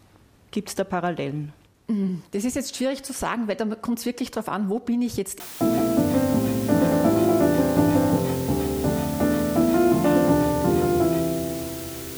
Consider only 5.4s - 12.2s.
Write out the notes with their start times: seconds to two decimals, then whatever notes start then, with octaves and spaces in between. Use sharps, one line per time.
5.61 C2 B2 A3 E4
5.78 E4
5.97 G1 F2 D3 D4
6.14 C4
6.32 B1 A2 G3
6.68 F2 E3 A3 D4
6.81 C4
6.92 D4
7.04 A1 A2 E3 G3 E4
7.16 F4
7.29 E4
7.40 E2 C3 E3 G3 D4
7.58 C4
7.77 A1 G2 E3 G3 D4
7.95 C4
8.12 F1 F2 C3
8.48 D2 C3 G3
8.84 F2 D3 A3 D4
9.20 E2 B2 A3 D4
9.56 B1 B2 A3 E4
9.74 F4
9.91 E2 D3 F3 A3 F4
10.04 D4
10.15 C4
10.28 E1 D2 C3 D4
10.64 F1 E2 D3 G3 F4
10.82 F4
11.00 C3 E3 E4